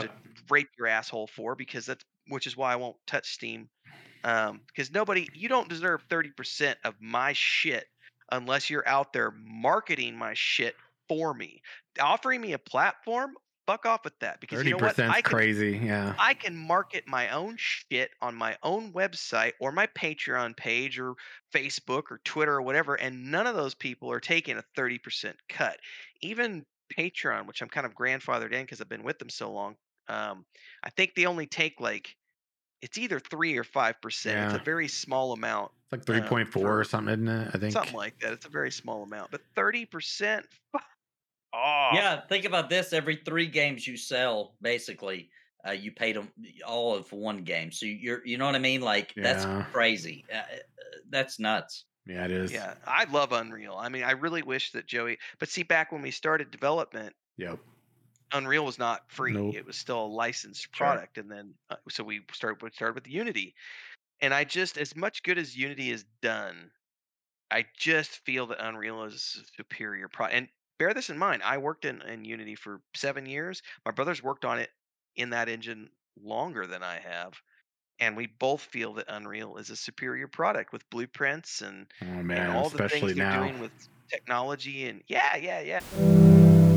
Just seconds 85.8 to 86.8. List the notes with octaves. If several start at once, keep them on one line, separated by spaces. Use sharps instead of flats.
G2 E3 G3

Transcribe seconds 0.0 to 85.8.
to rape your asshole for, because that's which is why I won't touch Steam, um, because nobody, you don't deserve thirty percent of my shit unless you're out there marketing my shit for me, offering me a platform. Fuck off with that, because thirty you know what? percent I can crazy. Yeah. I can market my own shit on my own website or my Patreon page or Facebook or Twitter or whatever, and none of those people are taking a 30% cut. Even Patreon, which I'm kind of grandfathered in because I've been with them so long, um, I think they only take like it's either three or five percent. Yeah. It's a very small amount, It's like three point four or something, isn't it? I think. something like that. It's a very small amount, but 30%. Oh, Yeah, think about this: every three games you sell, basically, uh, you paid them all of one game. So you're, you know what I mean? Like that's crazy. Uh, uh, that's nuts. yeah, it is. Yeah, I love Unreal. I mean, I really wish that Joey. But see, back when we started development, Yep. Unreal was not free. Nope. It was still a licensed Sure. product, and then uh, so we started we started with Unity. And I just, as much good as Unity is done, I just feel that Unreal is a superior product. And bear this in mind: I worked in, in Unity for seven years. My brothers worked on it in that engine longer than I have, and we both feel that Unreal is a superior product with blueprints and Oh and all the things they're now. doing with technology and yeah, yeah, yeah.